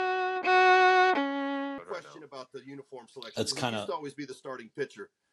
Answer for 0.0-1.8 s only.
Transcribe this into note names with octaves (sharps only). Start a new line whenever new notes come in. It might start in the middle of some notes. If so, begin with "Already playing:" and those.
Already playing: F#4
F#4
C#4